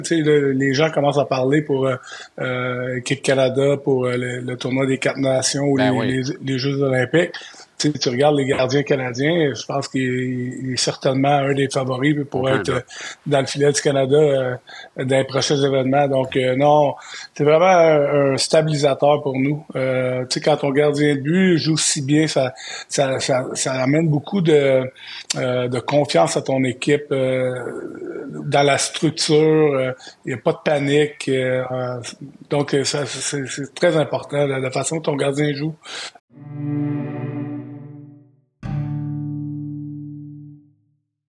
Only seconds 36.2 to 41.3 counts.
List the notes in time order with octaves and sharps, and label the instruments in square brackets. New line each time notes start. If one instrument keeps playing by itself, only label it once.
[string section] B2 D3
[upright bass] A2 D3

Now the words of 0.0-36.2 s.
Tu sais, le- les gens commencent à parler pour Équipe Canada, pour le, le tournoi des quatre nations ou Ben les, oui. les- les Jeux olympiques. Tu, sais, tu regardes les gardiens canadiens, je pense qu'il est, certainement un des favoris pour être euh, dans le filet du Canada euh, dans les prochains événements. Donc, euh, non, c'est vraiment un, un stabilisateur pour nous. Euh, tu sais, quand ton gardien de but joue si bien, ça, ça, ça, ça amène beaucoup de, de confiance à ton équipe dans la structure. Il n'y a pas de panique. donc, ça, c'est très important. La, la façon dont ton gardien joue,